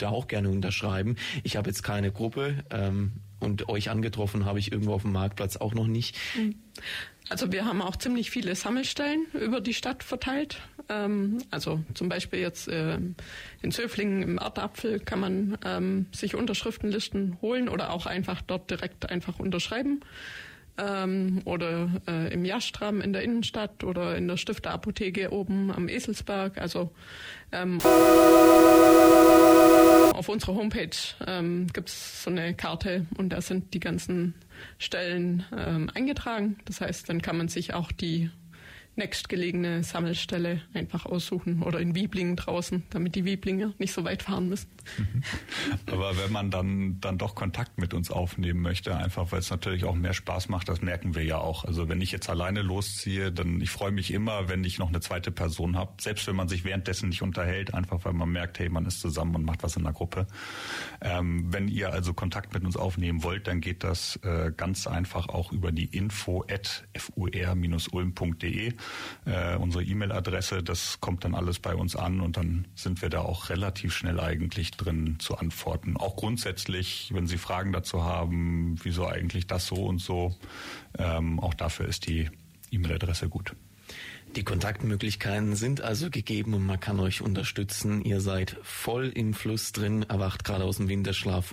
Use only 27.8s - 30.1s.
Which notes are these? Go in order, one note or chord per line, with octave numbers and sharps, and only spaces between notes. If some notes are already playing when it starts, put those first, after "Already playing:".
E4 F#4 B4 D#5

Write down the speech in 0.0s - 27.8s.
da auch gerne unterschreiben. Ich habe jetzt keine Gruppe ähm, und euch angetroffen habe ich irgendwo auf dem Marktplatz auch noch nicht. Mhm. Also wir haben auch ziemlich viele Sammelstellen über die Stadt verteilt. Ähm, also zum Beispiel jetzt äh, in Zöflingen im Erdapfel kann man ähm, sich Unterschriftenlisten holen oder auch einfach dort direkt einfach unterschreiben ähm, oder äh, im Jastram in der Innenstadt oder in der Stifterapotheke oben am Eselsberg. Also ähm,